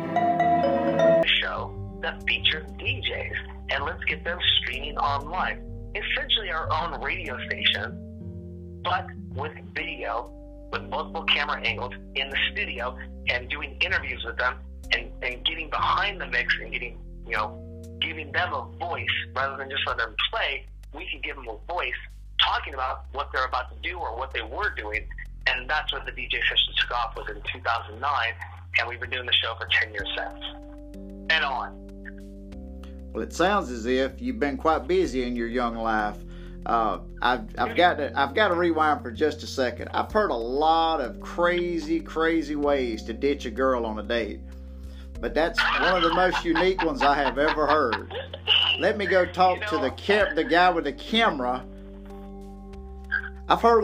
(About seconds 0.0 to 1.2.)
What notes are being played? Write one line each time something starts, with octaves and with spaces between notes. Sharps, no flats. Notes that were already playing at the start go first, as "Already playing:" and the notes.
Already playing: G#2 E3 G3 C4 E4
F5
F2 E3 A#3 E4 F5
C#5
C#5
E5